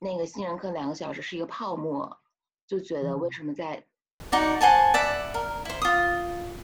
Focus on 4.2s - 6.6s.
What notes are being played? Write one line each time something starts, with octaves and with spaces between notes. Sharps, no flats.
D#4 F#4 D5
C5 F#5 G#5 A5
D5 E5 F#5 B5
A#4
E4 C5
F4 D#6